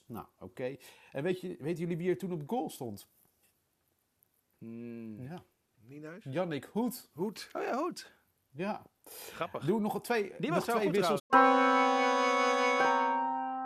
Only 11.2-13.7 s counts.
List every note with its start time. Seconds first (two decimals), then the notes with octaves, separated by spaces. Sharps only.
11.33 B3 C4 B4 C#5
12.80 G5 A#5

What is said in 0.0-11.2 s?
Nou, oké. En weet je, weten jullie wie er toen op goal stond? Hmm. Ja. Nienhuis. Yannick Hoed. Hoed. Oh ja, goed. Ja. Grappig. Doe nog twee, Die nog was wel twee goed wissels.